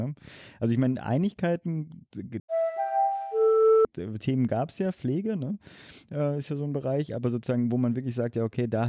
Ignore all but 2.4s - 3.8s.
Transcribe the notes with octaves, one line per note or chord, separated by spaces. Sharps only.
E5
G5
A4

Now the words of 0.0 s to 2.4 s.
Ne? Also ich meine, Einigkeiten,